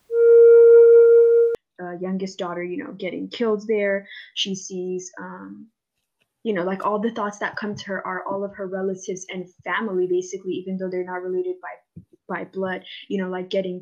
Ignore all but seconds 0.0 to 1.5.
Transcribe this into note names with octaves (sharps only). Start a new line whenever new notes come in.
A#4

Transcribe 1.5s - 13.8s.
uh, youngest daughter, you know, getting killed there. She sees um, you know, like all the thoughts that come to her are all of her relatives and family, basically, even though they're not related by by blood, you know, like getting